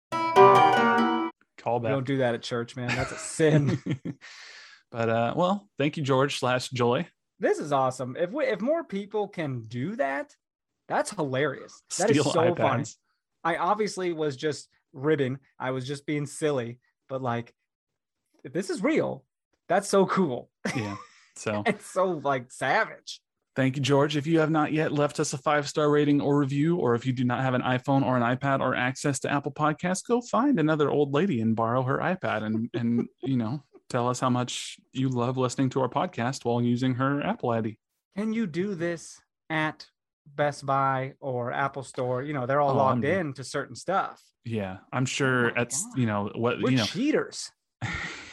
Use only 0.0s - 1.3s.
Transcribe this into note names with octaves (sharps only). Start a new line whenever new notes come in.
E4
C3 F3 G3 B3
D#3 G5
A#3 F#5
E4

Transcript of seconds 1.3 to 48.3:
Call We back. don't do that at church, man. That's a sin. but uh, well, thank you, George slash Joy. this is awesome. If we, if more people can do that, that's hilarious. That is Steal so funny. iPads. I obviously was just ribbing. I was just being silly, but like, if this is real, that's so cool. Yeah. So It's so like savage. Thank you, George. If you have not yet left us a five star rating or review, or if you do not have an iPhone or an iPad or access to Apple Podcasts, go find another old lady and borrow her iPad and and you know tell us how much you love listening to our podcast while using her Apple ID. Can you do this at Best Buy or Apple Store? You know, they're all Oh, logged I'm- in to certain stuff. Yeah, I'm sure it's God. you know what We're you know. cheaters.